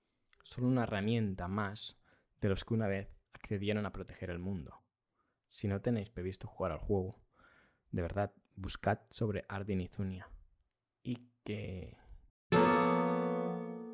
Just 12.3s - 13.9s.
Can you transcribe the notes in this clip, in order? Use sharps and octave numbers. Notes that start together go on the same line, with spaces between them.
F3 A#3 B3 A4 C#5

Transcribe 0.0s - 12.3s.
Solo una herramienta más de los que una vez accedieron a proteger el mundo. Si no tenéis previsto jugar al juego, de verdad, buscad sobre Ardin y Zunia y qué